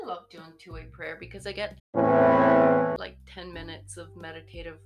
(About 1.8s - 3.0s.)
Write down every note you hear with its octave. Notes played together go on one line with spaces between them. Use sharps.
E2 A2 E3 C4 C#4 B4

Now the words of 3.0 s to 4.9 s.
like 10 minutes of meditative